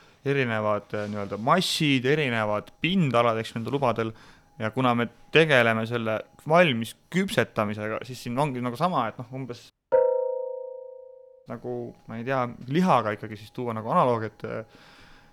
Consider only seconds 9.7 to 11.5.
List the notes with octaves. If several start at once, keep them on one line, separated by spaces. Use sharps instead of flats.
B4 C5 D#5 A#5